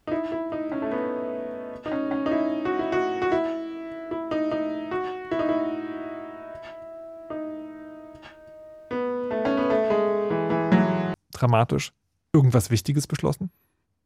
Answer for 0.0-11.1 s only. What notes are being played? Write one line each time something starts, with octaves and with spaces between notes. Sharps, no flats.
D#4
E4
E4
D#4
C#4
A3
B3
D#4
C#4
C#4
D#4
E4
F#4
E4
F#4
F#4
E4
E4
D#4
D#4
F#4
E4
D#4
E4
D#4
B3
A3
C#4
B3
A3
G#3
E3
E3
F#3
E3